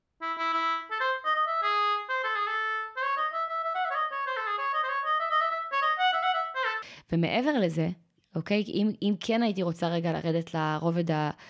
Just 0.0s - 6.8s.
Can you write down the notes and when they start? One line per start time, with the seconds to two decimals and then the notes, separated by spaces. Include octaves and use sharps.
0.22 E4
0.38 E4
0.53 E4
0.91 A4
1.00 C5
1.25 D#5
1.35 D#5
1.47 E5
1.62 G#4
2.09 C5
2.24 A4
2.35 G#4
2.47 A4
2.97 C5
3.02 C#5
3.17 D#5
3.33 E5
3.49 E5
3.64 E5
3.75 F#5
3.85 E5
3.90 C#5
3.95 D#5
4.11 C#5
4.27 C5
4.37 A4
4.47 G#4
4.58 C#5
4.74 D#5
4.83 C5
4.89 C#5
5.05 D#5
5.20 E5
5.30 D#5
5.41 E5
5.51 E5
5.72 C#5
5.82 D#5
5.98 F#5
6.13 E5
6.23 F#5
6.34 E5
6.55 C5
6.65 A4